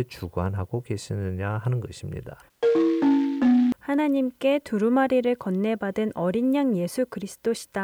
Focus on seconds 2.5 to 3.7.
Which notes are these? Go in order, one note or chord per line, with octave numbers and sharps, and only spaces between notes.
A#4
E4
C#4
B3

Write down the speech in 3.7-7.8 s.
하나님께 두루마리를 건네받은 어린 양 예수 그리스도시다